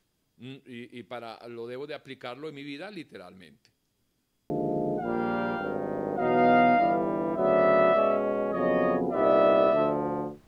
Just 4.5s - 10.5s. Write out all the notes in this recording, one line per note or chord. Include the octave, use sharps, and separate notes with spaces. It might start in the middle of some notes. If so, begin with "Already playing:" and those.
Already playing: D#2 D3 F3 G#3
A#1 A#2 G3 A#3 F5 G5
G#1 G2 D#3
E2 B2 F#3 B3 D#4 D#5 F5
G1 G2 E3 G3
D2 C#3 F#3 B3 D5 E5
B2 G#3 C#4
F2 C#3 F#3 B3 C#5 D#5
C2 A#2 G3 B3 D#4 D5 E5
D2 D3 F3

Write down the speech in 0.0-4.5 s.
Mm, y, para lo debo de aplicarlo en mi vida literalmente.